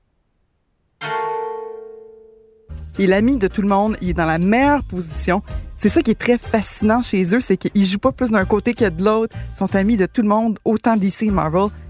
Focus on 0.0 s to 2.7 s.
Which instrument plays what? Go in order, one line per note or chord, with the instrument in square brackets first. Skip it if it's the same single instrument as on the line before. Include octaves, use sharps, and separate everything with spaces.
[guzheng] A3 F#4 A#4 F5 G5 C6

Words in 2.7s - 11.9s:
Il est l'ami de tout le monde. Il est dans la meilleure position. C'est ça qui est très fascinant chez eux, c'est qu'ils jouent pas plus d'un côté que de l'autre. Ils sont amis de tout le monde, autant DC et Marvel.